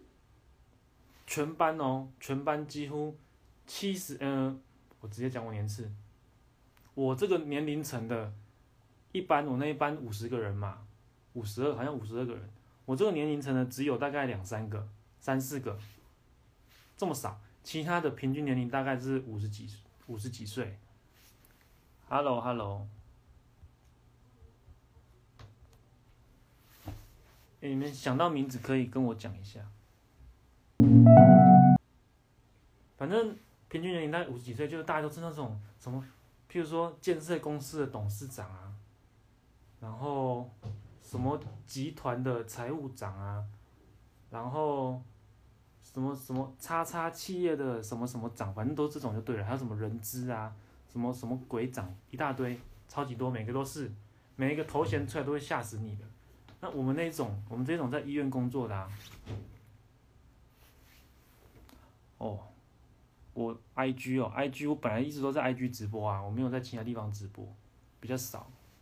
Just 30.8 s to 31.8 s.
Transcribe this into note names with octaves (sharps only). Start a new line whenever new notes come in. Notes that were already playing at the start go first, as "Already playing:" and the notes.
Already playing: A#2 A#3 C#4
E5
C#3 F#3 B3 F#5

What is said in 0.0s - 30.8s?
全班哦，全班几乎七十，嗯，我直接讲我年次，我这个年龄层的，一班我那一班五十个人嘛，五十二好像五十二个人，我这个年龄层的只有大概两三个、三四个，这么少，其他的平均年龄大概是五十几、五十几岁。Hello，Hello。你们想到名字可以跟我讲一下。